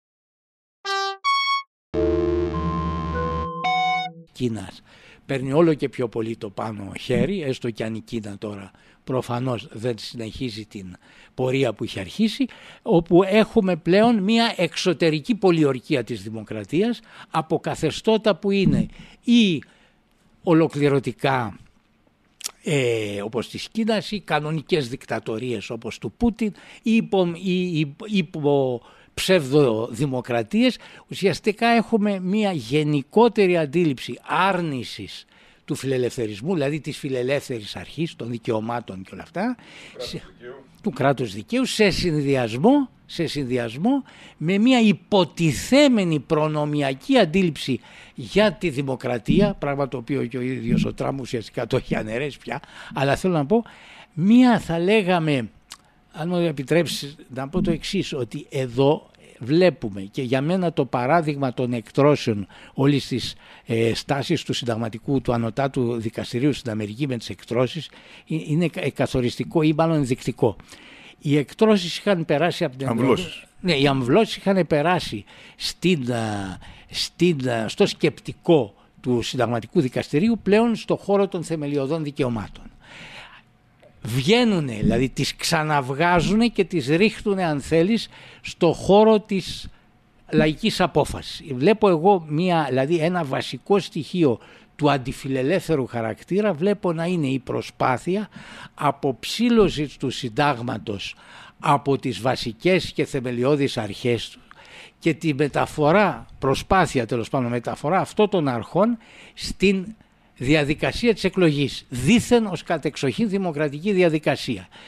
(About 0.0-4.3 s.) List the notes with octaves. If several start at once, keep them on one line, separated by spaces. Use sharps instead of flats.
G4
C#6
D#2 E4 F4 A4 D#5
E3 F3 C6
B4 F#6
F#5